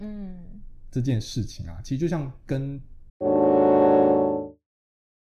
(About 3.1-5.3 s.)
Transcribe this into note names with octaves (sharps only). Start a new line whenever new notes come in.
D#2 G#2 D4 F#4 A4 C#5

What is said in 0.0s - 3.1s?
嗯，这件事情啊，其实就像跟